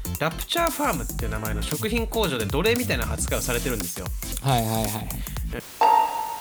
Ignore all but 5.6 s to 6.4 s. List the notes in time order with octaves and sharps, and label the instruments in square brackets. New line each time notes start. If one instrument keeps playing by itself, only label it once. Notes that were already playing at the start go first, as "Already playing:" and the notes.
[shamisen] A5 A#5